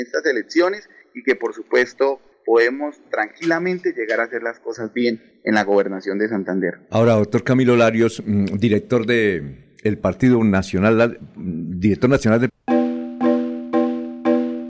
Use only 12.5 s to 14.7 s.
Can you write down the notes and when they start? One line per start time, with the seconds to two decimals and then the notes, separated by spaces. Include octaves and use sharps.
12.68 B3 E4 B4 D5
13.21 B3 E4 B4 D5
13.73 B3 E4 B4 D5
14.25 B3 E4 B4 D5